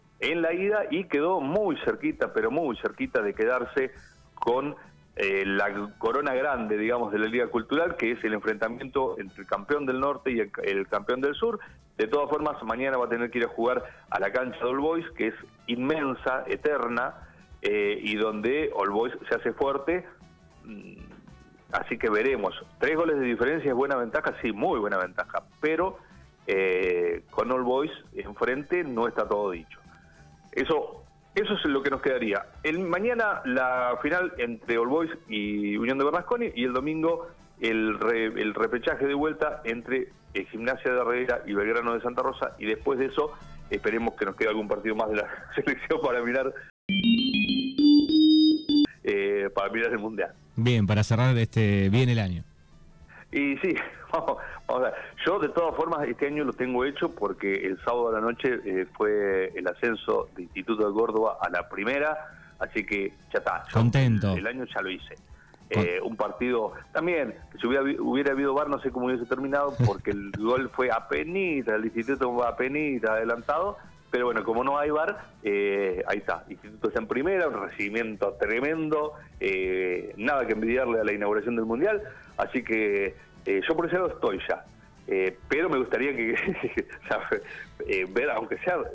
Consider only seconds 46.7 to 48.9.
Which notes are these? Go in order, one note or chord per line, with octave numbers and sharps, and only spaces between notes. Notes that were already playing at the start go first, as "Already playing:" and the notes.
G3
A#3
C4
G#3
C4
D4
D#4
D4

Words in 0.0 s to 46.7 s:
en la ida y quedó muy cerquita, pero muy cerquita de quedarse con eh, la corona grande, digamos, de la Liga Cultural, que es el enfrentamiento entre el campeón del norte y el, campeón del sur. De todas formas, mañana va a tener que ir a jugar a la cancha de All Boys, que es inmensa, eterna, eh, y donde All Boys se hace fuerte. Mm, así que veremos. Tres goles de diferencia es buena ventaja, sí, muy buena ventaja, pero eh, con All Boys enfrente no está todo dicho. Eso, eso es lo que nos quedaría. El mañana la final entre All Boys y Unión de Bernasconi y el domingo el, el repechaje de vuelta entre eh, Gimnasia de Herrera y Belgrano de Santa Rosa y después de eso esperemos que nos quede algún partido más de la selección para mirar